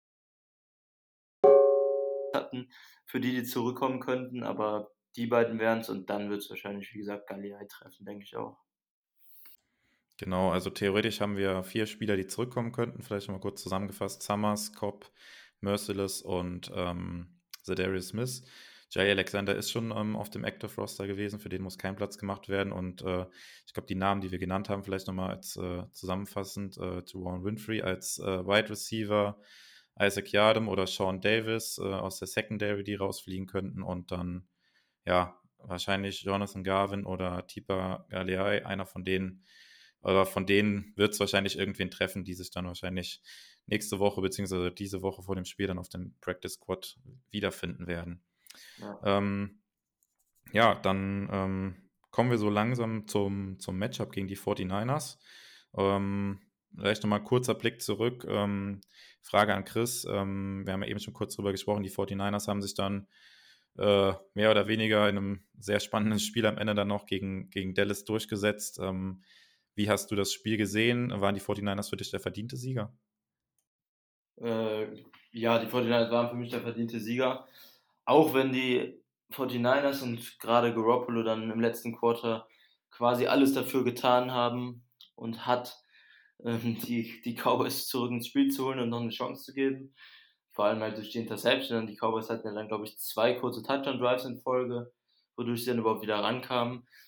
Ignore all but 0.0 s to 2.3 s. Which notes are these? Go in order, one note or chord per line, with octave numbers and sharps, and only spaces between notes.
G4 G#4 C#5 F#5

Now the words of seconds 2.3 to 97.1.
hatten, für die, die zurückkommen könnten, aber die beiden wären es und dann wird es wahrscheinlich, wie gesagt, Galliei treffen, denke ich auch. Genau, also theoretisch haben wir vier Spieler, die zurückkommen könnten. Vielleicht mal kurz zusammengefasst: Summers, Cobb, Merciless und ähm, Zedarius Smith. Jay Alexander ist schon ähm, auf dem Active Roster gewesen, für den muss kein Platz gemacht werden. Und äh, ich glaube, die Namen, die wir genannt haben, vielleicht nochmal als äh, zusammenfassend: äh, Warren Winfrey als äh, Wide Receiver, Isaac Yadam oder Sean Davis äh, aus der Secondary, die rausfliegen könnten. Und dann, ja, wahrscheinlich Jonathan Garvin oder Tipa Galeai, einer von denen. Aber von denen wird es wahrscheinlich irgendwen treffen, die sich dann wahrscheinlich nächste Woche beziehungsweise diese Woche vor dem Spiel dann auf dem Practice Squad wiederfinden werden. Ja, ähm, ja dann ähm, kommen wir so langsam zum, zum Matchup gegen die 49ers. Ähm, vielleicht nochmal kurzer Blick zurück. Ähm, Frage an Chris. Ähm, wir haben ja eben schon kurz drüber gesprochen. Die 49ers haben sich dann äh, mehr oder weniger in einem sehr spannenden Spiel am Ende dann noch gegen, gegen Dallas durchgesetzt. Ähm, wie hast du das Spiel gesehen? Waren die 49ers für dich der verdiente Sieger? Äh, ja, die 49ers waren für mich der verdiente Sieger. Auch wenn die 49ers und gerade Garoppolo dann im letzten Quarter quasi alles dafür getan haben und hat, ähm, die, die Cowboys zurück ins Spiel zu holen und noch eine Chance zu geben. Vor allem halt durch die Interception. Die Cowboys hatten ja dann, glaube ich, zwei kurze Touchdown-Drives in Folge, wodurch sie dann überhaupt wieder rankamen